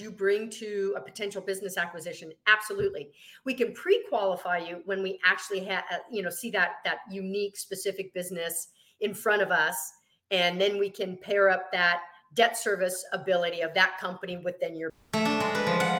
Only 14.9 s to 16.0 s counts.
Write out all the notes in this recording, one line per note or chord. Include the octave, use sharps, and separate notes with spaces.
A3
D4
G#3
B4
F3
F#5